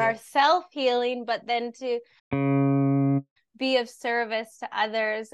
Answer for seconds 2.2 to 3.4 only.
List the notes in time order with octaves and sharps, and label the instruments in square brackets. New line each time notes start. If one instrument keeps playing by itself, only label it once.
[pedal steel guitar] C#3